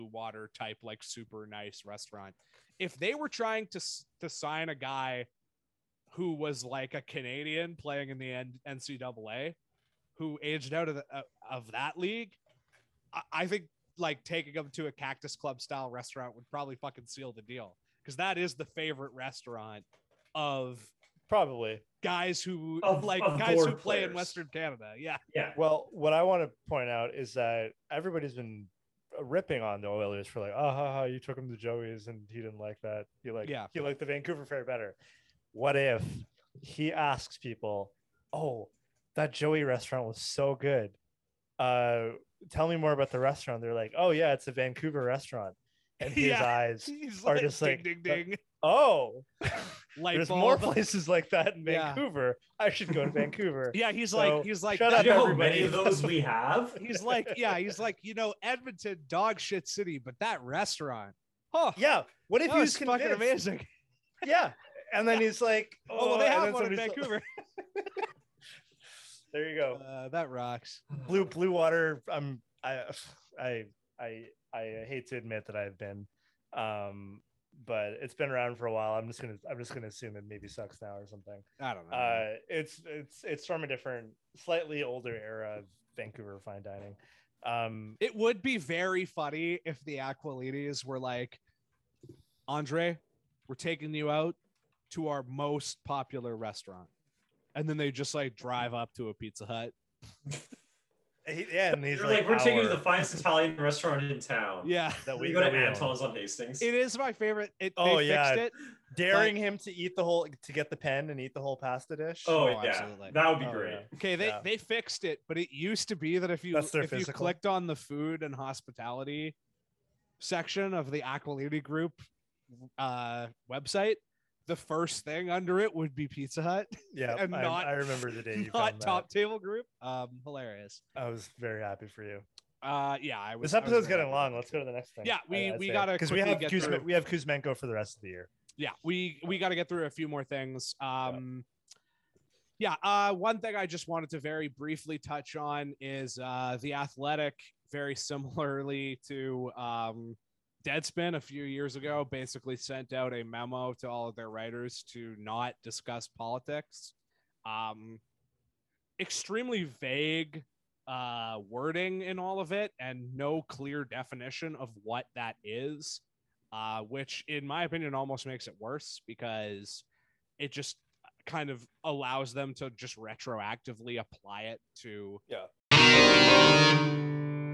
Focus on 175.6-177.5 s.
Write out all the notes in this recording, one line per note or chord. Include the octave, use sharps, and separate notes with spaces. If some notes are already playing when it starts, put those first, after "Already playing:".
D3
B2 D#3
G3 D4 G4 C5
B2
G3 D4 G4 C5
D3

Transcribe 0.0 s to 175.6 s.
water type like super nice restaurant. If they were trying to to sign a guy who was like a Canadian playing in the N- NCAA who aged out of the, uh, of that league, I, I think like taking him to a Cactus Club style restaurant would probably fucking seal the deal because that is the favorite restaurant of Probably. guys who Of- like of guys who board play in. Western Canada. Yeah. Yeah, Well, what I want to point out is that everybody's been ripping on the Oilers for like, oh, ha, ha, you took him to Joey's and he didn't like that. He like, Yeah. he liked the Vancouver Fair better. What if he asks people, oh, that Joey restaurant was so good. Uh, tell me more about the restaurant. They're like, oh yeah, it's a Vancouver restaurant, and his Yeah. eyes He's are like, just ding, like, ding, ding. oh, there's bulb. more places like that in Yeah. Vancouver. I should go to Vancouver. Yeah, he's So, like, he's like, shut up, you know everybody. many of those we have? he's like, yeah, he's like, you know, Edmonton, dog shit city, but that restaurant, oh, Yeah. What if that he was was fucking amazing. Yeah. And then he's like, Oh, well, they have one in somebody's like- Vancouver. there you go. Uh, that rocks. Blue blue water. I'm I I I I hate to admit that I've been um but it's been around for a while. I'm just gonna I'm just gonna assume it maybe sucks now or something. I don't know. Uh it's it's it's from a different, slightly older era of Vancouver fine dining. Um it would be very funny if the Aquilinis were like, Andre, we're taking you out to our most popular restaurant. And then they just like drive up to a Pizza Hut. yeah, and he's They're like, like, we're taking you to the finest Italian restaurant in town. Yeah. that we we, go to that we own. Anton's on Hastings. It is my favorite. It, Oh, they yeah. fixed it. daring him to eat the whole to get the pen and eat the whole pasta dish. oh, Oh, yeah, absolutely. that would be Oh, great. yeah. Okay, they Yeah. they fixed it, but it used to be that if you That's their if you clicked on the food and hospitality section of the Aquilini Group uh, website, the first thing under it would be Pizza Hut, yeah, and I, not- I remember the day you not Top that. Table Group. Um, hilarious. I was very happy for you. Uh, yeah, I was. This I was episode's getting happy. long. Let's go to the next thing. Yeah, we- we gotta because we have we have Kuzmenko for the rest of the year. yeah we we got to get through a few more things um yeah uh one thing i just wanted to very briefly touch on is uh the athletic very similarly to um deadspin a few years ago basically sent out a memo to all of their writers to not discuss politics um extremely vague uh wording in all of it and no clear definition of what that is uh, which in my opinion almost makes it worse because it just kind of allows them to just retroactively apply it to Yeah.